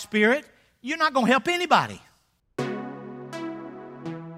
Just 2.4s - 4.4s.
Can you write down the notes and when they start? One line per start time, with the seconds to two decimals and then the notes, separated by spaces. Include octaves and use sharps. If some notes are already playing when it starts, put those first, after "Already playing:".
2.59 C#3 G#3 B3 F#4
3.33 E4
4.06 E3